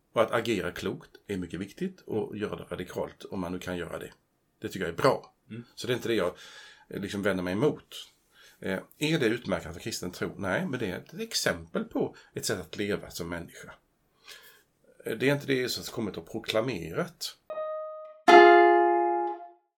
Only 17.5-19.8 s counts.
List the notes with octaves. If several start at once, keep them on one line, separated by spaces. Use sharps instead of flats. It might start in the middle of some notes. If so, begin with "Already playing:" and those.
Already playing: D#5
F4 G#4 F5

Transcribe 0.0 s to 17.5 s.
Och att agera klokt är mycket viktigt och göra det radikalt om man nu kan göra det. Det tycker jag är bra. Mm. Så det är inte det jag eh, liksom vänder mig emot. Eh, är det utmärkande för kristen tro? Nej, men det är ett exempel på ett sätt att leva som människa. Eh, det är inte det Jesus har kommit och proklamerat.